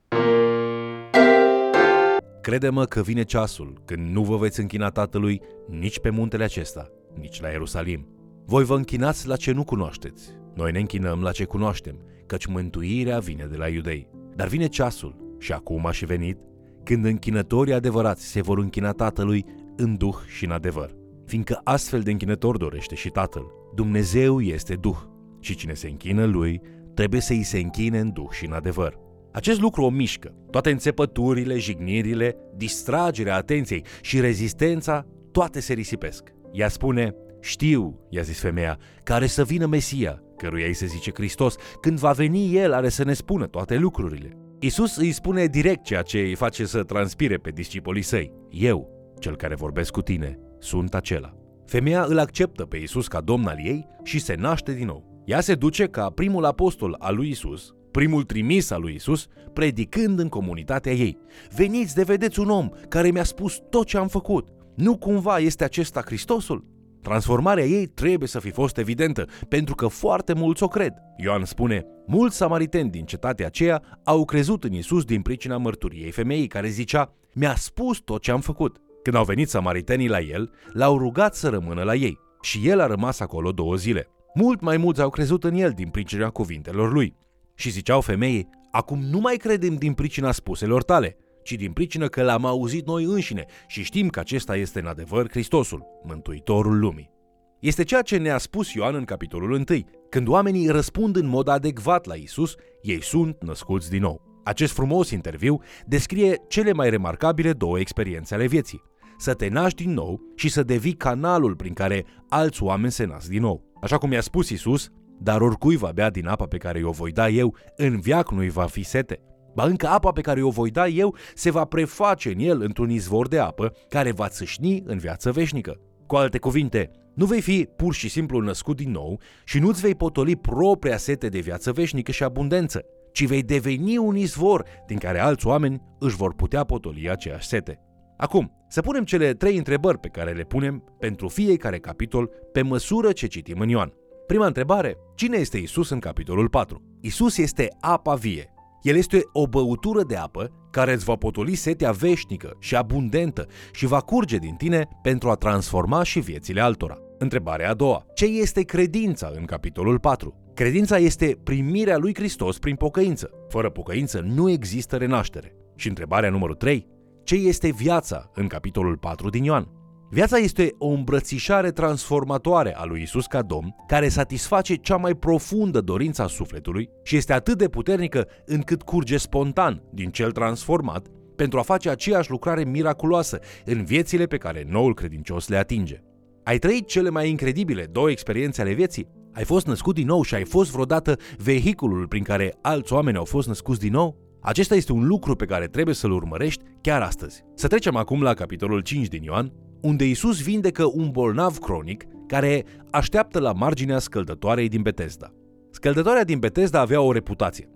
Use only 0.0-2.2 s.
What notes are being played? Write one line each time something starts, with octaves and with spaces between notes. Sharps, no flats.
A#2 A#3
C4 G4 A#4 E5 F5
F4 G4 A4 C5